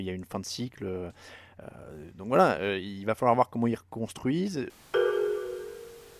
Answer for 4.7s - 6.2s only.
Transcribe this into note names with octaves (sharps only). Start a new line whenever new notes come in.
F#4 G#4 A#4 B4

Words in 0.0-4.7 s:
Il y a une fin de cycle. donc voilà, il va falloir voir comment ils reconstruisent.